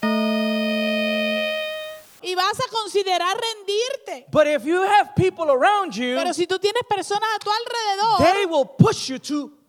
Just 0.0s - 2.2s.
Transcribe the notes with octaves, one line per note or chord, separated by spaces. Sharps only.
A3 D#5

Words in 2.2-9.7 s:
y vas a considerar rendirte. But if you have people around you, Pero si tú tienes personas a tu alrededor, they will push you to